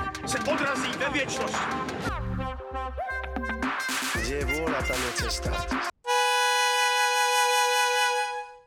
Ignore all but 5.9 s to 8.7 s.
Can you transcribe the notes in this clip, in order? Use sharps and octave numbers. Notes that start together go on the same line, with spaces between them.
B4 G#5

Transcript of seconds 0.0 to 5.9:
se odrazí ve věčnosti. Kde je vôľa, tam je cesta.